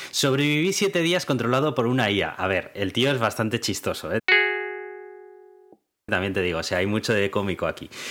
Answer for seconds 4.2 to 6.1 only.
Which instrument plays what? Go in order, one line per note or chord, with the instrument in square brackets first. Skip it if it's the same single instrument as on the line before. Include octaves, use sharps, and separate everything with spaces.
[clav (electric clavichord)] F#4 G#4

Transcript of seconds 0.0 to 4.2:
Sobreviví siete días controlado por una IA. A ver, el tío es bastante chistoso, ¿eh?